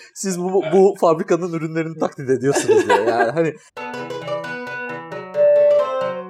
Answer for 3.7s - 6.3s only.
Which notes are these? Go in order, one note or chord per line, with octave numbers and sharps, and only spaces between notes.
B3 A4
B4
E3
B4
E3
D5
B3 B4
B3
E3
F#3
D3
A3
D5
C4 C5
F#3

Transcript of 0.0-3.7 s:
Siz bu, bu fabrikanın ürünlerini taklit ediyorsunuz diye. Yani hani